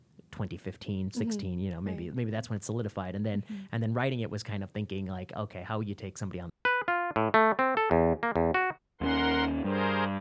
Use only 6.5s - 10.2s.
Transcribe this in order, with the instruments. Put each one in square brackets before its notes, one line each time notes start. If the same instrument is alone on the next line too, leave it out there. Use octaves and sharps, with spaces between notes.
[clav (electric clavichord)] B4
F4
A2
A3
C4
A4
E2
A#3
E2
F#4
[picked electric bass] D#2 B3 C#4 [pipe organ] A#4 F#5 C6
[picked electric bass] G2 [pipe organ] G#4 A#4 C5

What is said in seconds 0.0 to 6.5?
2015 mm-hmm. 16 you know maybe Right. maybe that's when it solidified and then mm-hmm. and then writing it was kind of thinking like okay how you take somebody on